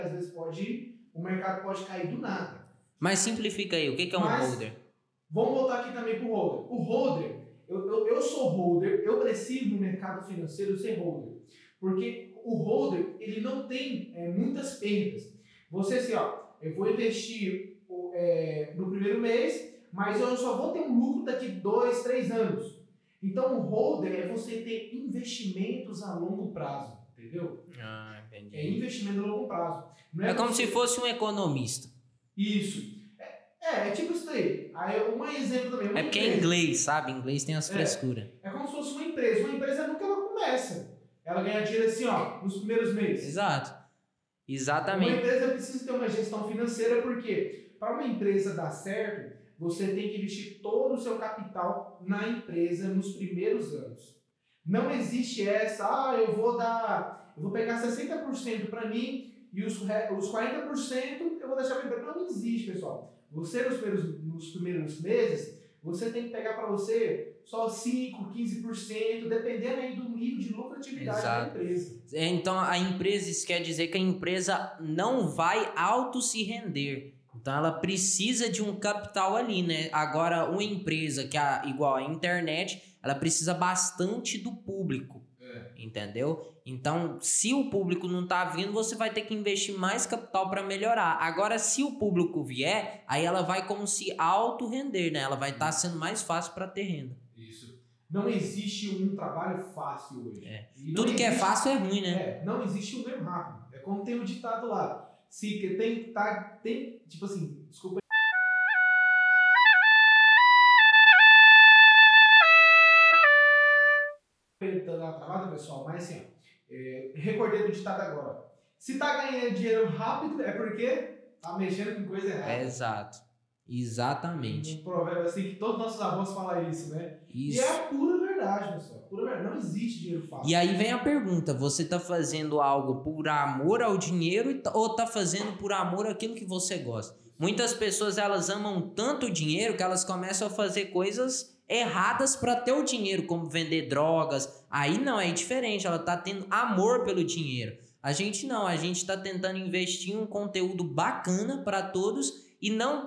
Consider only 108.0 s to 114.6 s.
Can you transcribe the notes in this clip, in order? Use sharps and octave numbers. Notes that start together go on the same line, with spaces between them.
A5
F#5
A5
F#5
B5
A5
F#5
A5
B5
A5
A5
A5
F#5
A5
E5
E5
D5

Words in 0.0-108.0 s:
às vezes pode, o mercado pode cair do nada. Mas simplifica aí, o que é um Mas, holder? Vamos voltar aqui também para o holder. O holder, eu, eu, eu sou holder, eu preciso no mercado financeiro ser holder. Porque o holder, ele não tem é, muitas perdas. Você assim, ó, eu vou investir é, no primeiro mês, mas eu só vou ter um lucro daqui dois, três anos. Então o holder é você ter investimentos a longo prazo, entendeu? Ah, entendi. É investimento a longo prazo. é, é como se fosse um economista. Isso. É, é tipo isso daí. Aí um exemplo também. É porque é inglês, sabe? Inglês tem as é, frescuras. É como se fosse uma empresa. Uma empresa nunca ela começa. Ela ganha dinheiro assim, ó, nos primeiros meses. Exato. Exatamente. Uma empresa precisa ter uma gestão financeira, porque para uma empresa dar certo, você tem que investir todo o seu capital na empresa nos primeiros anos. Não existe essa, ah, eu vou dar, eu vou pegar 60% para mim e os, os 40% eu vou deixar para empresa. Não existe, pessoal. Você, nos primeiros, nos primeiros meses, você tem que pegar para você só 5%, 15%, dependendo aí do nível de lucratividade Exato. da empresa. É, então, a empresa, isso quer dizer que a empresa não vai auto se render. Então, ela precisa de um capital ali, né? Agora, uma empresa que é igual a internet, ela precisa bastante do público. É. Entendeu? Então, se o público não tá vindo, você vai ter que investir mais capital para melhorar. Agora, se o público vier, aí ela vai como se auto render, né? Ela vai estar tá sendo mais fácil para ter renda. Isso. Não existe um trabalho fácil hoje. É. Tudo que é fácil é ruim, né? É, não existe um ganho rápido. É como tem o um ditado lá. Se tem, tá, tem, tipo assim, desculpa